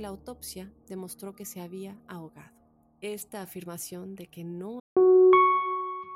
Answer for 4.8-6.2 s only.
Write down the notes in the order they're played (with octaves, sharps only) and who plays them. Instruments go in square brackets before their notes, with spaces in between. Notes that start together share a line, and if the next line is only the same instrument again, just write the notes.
[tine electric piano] F#4
C#6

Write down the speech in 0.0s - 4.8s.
la autopsia demostró que se había ahogado. Esta afirmación de que no